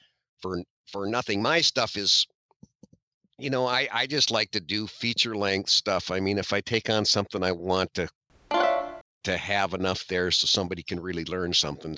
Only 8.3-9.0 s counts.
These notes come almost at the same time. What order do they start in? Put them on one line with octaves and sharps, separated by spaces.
D4 F4 C#5 F#5 E5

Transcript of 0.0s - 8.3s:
for for nothing. My stuff is, you know, I I just like to do feature length stuff. I mean, if I take on something, I want to